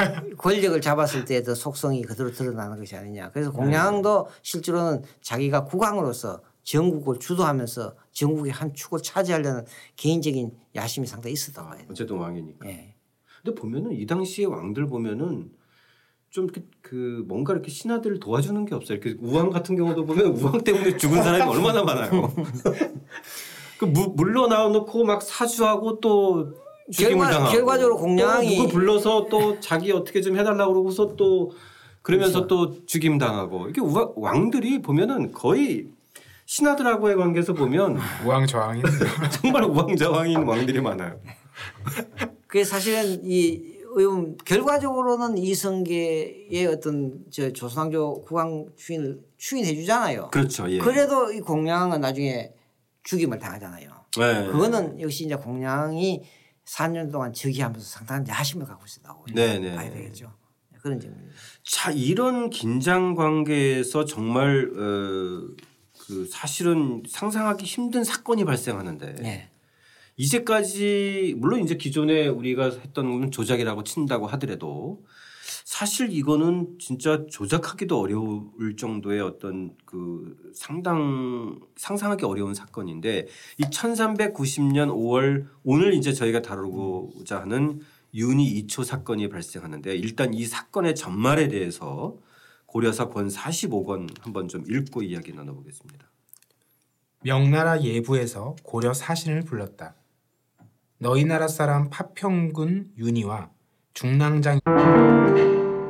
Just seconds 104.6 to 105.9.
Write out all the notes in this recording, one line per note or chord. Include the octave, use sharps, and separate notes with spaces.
E3
D3
E3
A#3
A#3
G3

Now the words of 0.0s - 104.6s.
권력을 잡았을 때더 속성이 그대로 드러나는 것이 아니냐. 그래서 네. 공양도 실제로는 자기가 국왕으로서 전국을 주도하면서 전국의 한 축을 차지하려는 개인적인 야심이 상당히 있었던 거예요. 어쨌든 왕이니까. 예. 근데 보면은 이 당시의 왕들 보면은 좀그 뭔가 이렇게 신하들을 도와주는 게 없어요. 이렇게 우왕 같은 경우도 보면 우왕 때문에 죽은 사람이 얼마나 많아요. 그 무- 물러 나와 놓고 막 사주하고 또 죽임을 결과- 당하고 결과적으로 공양이- 또 누구 불러서 또 자기 어떻게 좀 해달라고 그러고서 또 그러면서 또 죽임 당하고 이게 우왕, 왕들이 보면은 거의 신하들하고의 관계에서 보면 우왕좌왕이 정말 우왕좌왕인 왕들이 많아요. 그게 사실은 이 의원 결과적으로는 이성계의 어떤 저 조선왕조 국왕 추인을 추인해 주잖아요. 그렇죠. 예. 그래도 이 공양은 나중에 죽임을 당하잖아요. 네. 그거는 역시 이제 공양이 4년 동안 즉위하면서 상당한 야심을 갖고 있었다고 네, 네, 봐야 네. 되겠죠. 그런 점입니다. 자 이런 긴장 관계에서 정말 어, 그 사실은 상상하기 힘든 사건이 발생하는데 네. 이제까지 물론 이제 기존에 우리가 했던 건 조작이라고 친다고 하더라도 사실 이거는 진짜 조작하기도 어려울 정도의 어떤 그 상당 상상하기 어려운 사건인데 이 1390년 5월 오늘 이제 저희가 다루고자 하는 윤희 2초 사건이 발생하는데 일단 이 사건의 전말에 대해서 고려사 권 45권 한번 좀 읽고 이야기 나눠보겠습니다. 명나라 예부에서 고려 사신을 불렀다. 너희 나라 사람 파평군 윤희와 중랑장